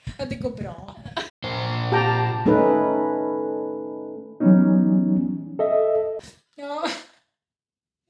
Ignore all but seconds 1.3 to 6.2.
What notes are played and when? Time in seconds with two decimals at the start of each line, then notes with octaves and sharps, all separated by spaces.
1.44 A#2 C5
1.92 G4 G5 A5 A#5
2.46 A3 C#4 D#4 A4 B4
4.40 E3 F#3 G3 B3 C#4 D#4
5.59 A4 D#5 E5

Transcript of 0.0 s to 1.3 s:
Ja, det går bra.